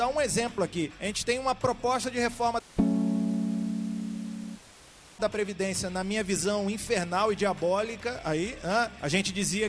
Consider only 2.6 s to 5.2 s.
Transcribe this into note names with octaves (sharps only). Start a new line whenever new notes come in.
F#3 A3 C#4